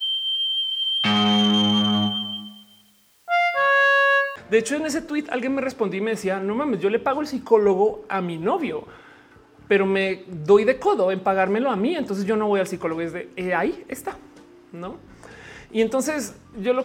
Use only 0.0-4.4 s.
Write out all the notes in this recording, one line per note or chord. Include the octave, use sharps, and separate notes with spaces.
G7
G#2
F5
C#5